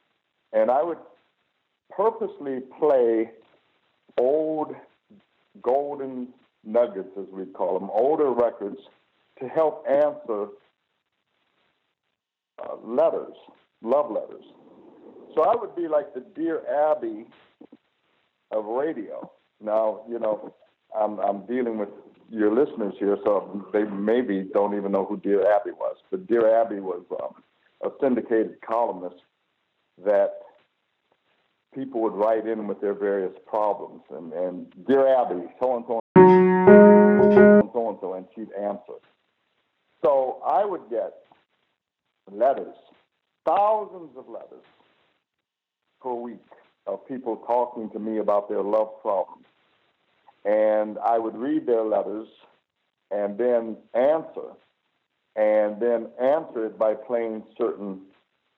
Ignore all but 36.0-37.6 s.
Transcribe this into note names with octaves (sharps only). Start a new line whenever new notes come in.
F#3
G#3
G#3
G#3